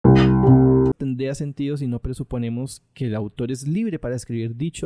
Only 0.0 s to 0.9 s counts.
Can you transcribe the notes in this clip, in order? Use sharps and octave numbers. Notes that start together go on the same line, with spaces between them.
C2
C3 G3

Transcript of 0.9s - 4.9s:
tendría sentido si no presuponemos que el autor es libre para escribir dicho